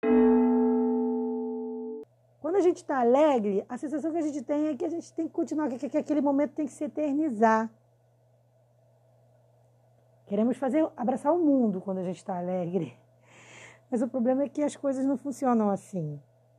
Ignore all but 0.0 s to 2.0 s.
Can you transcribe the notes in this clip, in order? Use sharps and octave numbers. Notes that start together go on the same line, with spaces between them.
B3 D4 A4